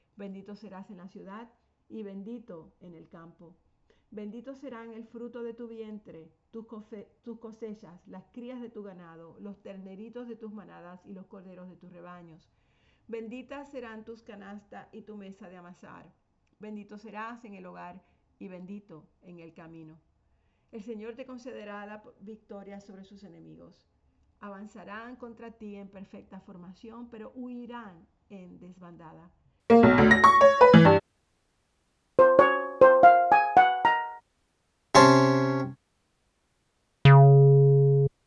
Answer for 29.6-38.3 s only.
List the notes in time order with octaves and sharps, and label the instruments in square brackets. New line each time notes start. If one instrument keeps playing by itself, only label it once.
[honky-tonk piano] A#3
B1
D2
A#6
C#6
C#5
B4
E3
G2
[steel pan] C5
C#5
C5
F5
G#5
F#5
A#5
[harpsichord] C3 C#4 A5 C6
[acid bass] C#3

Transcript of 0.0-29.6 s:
Bendito serás en la ciudad y bendito en el campo. Benditos serán el fruto de tu vientre, tus, cosechas, las crías de tu ganado, los terneritos de tus manadas y los corderos de tus rebaños. Benditas serán tus canastas y tu mesa de amasar. Bendito serás en el hogar y bendito en el camino. El Señor te concederá la victoria sobre sus enemigos. Avanzarán contra ti en perfecta formación, pero huirán en desbandada.